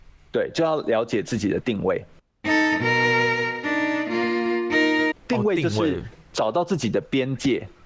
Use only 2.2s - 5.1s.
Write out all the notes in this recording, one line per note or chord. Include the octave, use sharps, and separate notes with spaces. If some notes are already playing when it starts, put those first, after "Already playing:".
D#4 A4
B2 A#4
D4 D#4
A#3 F4
D#4 A#4